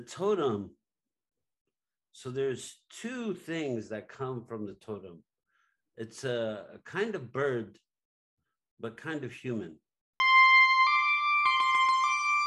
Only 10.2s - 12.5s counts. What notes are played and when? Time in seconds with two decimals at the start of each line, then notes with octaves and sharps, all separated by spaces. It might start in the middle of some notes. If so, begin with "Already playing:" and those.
Already playing: C6
10.87 D6
11.45 C6
11.60 C6
11.75 C6
11.89 C6
12.04 D6